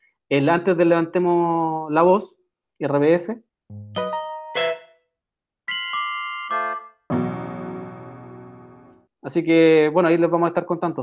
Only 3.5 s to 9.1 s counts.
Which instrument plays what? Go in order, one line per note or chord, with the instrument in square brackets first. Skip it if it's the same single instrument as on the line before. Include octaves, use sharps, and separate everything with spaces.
[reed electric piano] G#2
[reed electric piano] F#3 B4 [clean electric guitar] D#5
[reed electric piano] A#5
[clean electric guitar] B4 C5 E5
[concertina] C6 F6 [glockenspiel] B6 F#7
[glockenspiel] D6
[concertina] A3 F4 C5 [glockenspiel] D6
[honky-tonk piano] A1 E2 B2 F#3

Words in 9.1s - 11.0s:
Así que, bueno, ahí les vamos a estar contando.